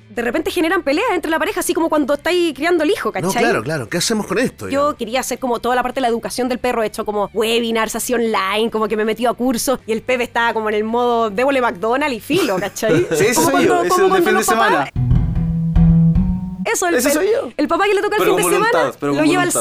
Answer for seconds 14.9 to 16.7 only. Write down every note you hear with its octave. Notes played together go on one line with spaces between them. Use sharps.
B2
D#3
E3
E3
E3
F#3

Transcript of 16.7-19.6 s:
Eso, el, Ese el- soy yo. el papá que le toca el Pero fin de semana lo lleva al voluntad.